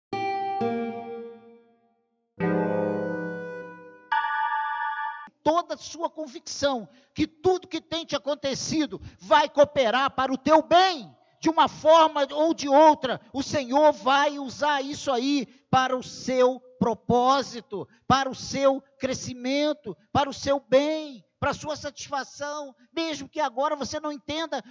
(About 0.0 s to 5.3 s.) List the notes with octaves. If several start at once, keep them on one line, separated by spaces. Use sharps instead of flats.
G4
A#3
G#2 F3 G4 B4 D5 F#5
A5 A#5 D6 F#6 G#6 A6